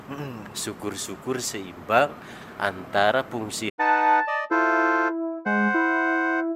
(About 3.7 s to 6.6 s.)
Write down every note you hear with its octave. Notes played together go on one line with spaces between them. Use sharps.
D#4 B4 F#5 A5
D5 D#5
E4 F4 A4 C5
G#3 C5 F#5
E4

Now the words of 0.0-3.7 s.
Mhm. syukur-syukur seimbang antara fungsi